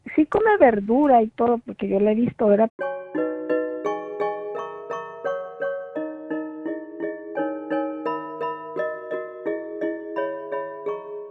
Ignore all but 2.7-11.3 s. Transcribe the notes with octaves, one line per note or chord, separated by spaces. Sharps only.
F#4 C#5 G#5 C#6
D#4 F#4 B4 D#5
D#4 F#4 B4 D#5
G#4 D#5 G#5 C#6
G#4 D#5 G#5 C#6
A#4 E5 A#5 C#6
A#4 E5 A#5 C#6
A#4 C#5 F#5 C#6
A#4 C#5 F#5 C#6
D#4 A#4 D#5 A#5
D#4 A#4 D#5 A#5
E4 G#4 D#5
E4 G#4 D#5
D#4 A#4 C#5 G#5
D#4 A#4 C#5 G#5
A#4 E5 B5
A#4 E5 B5
F#4 A#4 D#5
F#4 A#4 D#5
E4 G#4 D#5
E4 G#4 D#5
G#4 C#5 E5 B5
G#4 C#5 E5 B5
G#4 D#5 A#5 C#6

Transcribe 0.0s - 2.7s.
sí come verdura y todo, porque yo la he visto, ¿verdad?